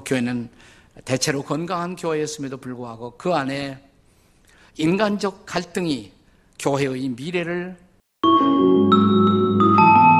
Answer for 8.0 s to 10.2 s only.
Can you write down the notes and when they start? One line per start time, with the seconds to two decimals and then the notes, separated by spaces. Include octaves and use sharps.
8.23 E4 C#6
8.40 C#4
8.58 F#3
8.75 G#2
8.92 G#2 E6
9.10 F#3
9.27 F#3 E6
9.44 G#2
9.60 E4 D#6
9.78 E3 A5
9.95 B3 A5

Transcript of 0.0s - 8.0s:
교회는 대체로 건강한 교회였음에도 불구하고 그 안에 인간적 갈등이 교회의 미래를